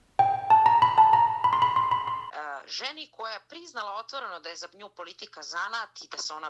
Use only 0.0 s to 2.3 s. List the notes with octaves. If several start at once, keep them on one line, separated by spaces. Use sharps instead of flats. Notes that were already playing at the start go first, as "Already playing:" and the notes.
G5
A5
A#5
B5
A5
A#5
B5
C6
B5
C6
B5
C6